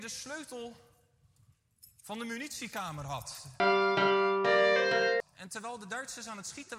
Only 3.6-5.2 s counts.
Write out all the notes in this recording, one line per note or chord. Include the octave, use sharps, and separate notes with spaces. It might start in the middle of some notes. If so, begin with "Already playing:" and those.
Already playing: G3 F5
G3
A#3 D5
C5
A#3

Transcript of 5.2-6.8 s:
En terwijl de Duitsers aan het schieten